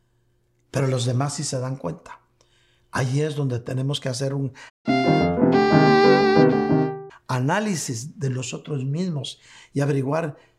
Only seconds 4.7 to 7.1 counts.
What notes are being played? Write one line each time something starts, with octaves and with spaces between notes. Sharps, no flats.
C3 F5
D#3 G3 C4 F4
F2
C3 F3 B3
D2 G4
C3 D#3 G#3
D#2
D3 G3 B3
D2
C3 D#3 B3
D2 G4
C3 D#3